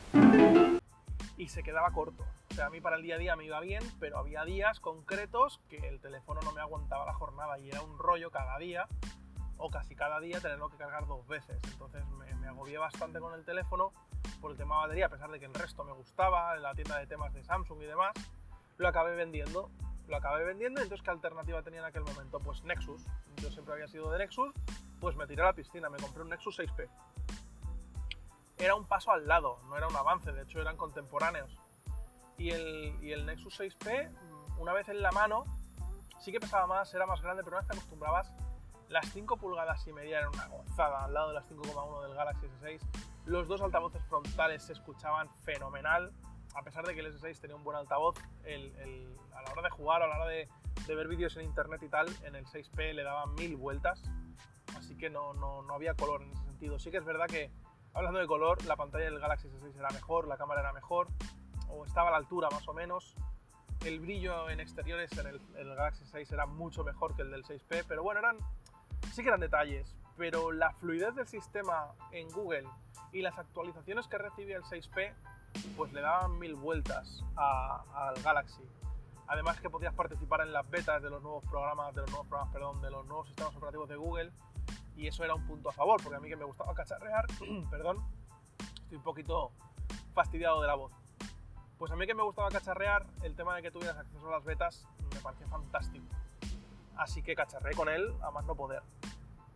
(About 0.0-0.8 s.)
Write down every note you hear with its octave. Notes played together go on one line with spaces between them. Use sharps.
B2 G#3 D4
A3 C4
A4
C2 E4 G#4
F4 A4